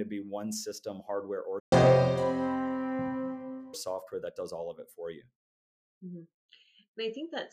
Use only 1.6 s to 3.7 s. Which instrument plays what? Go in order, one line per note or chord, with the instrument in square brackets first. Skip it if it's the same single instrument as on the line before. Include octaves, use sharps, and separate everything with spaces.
[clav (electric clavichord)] F2 C3 B3 [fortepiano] G4 C#5 D#5 [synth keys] C5
[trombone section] C4 [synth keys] B5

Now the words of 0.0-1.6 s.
to be one system, hardware or